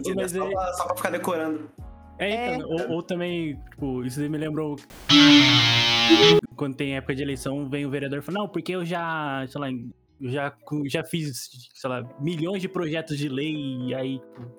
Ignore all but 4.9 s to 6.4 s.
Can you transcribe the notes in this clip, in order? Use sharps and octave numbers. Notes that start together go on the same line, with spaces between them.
E3 D4
D#3
D3
C3
B2
A#2
E4
E3 G#4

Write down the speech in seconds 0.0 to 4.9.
Só, é- pra, só pra ficar decorando. É, então, Ou, ou também, tipo, isso me lembrou